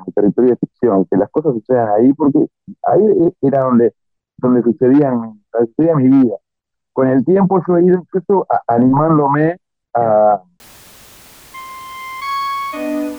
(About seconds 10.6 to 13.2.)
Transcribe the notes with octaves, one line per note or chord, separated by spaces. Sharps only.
C6
C#6 G#6
B3 D4 D#5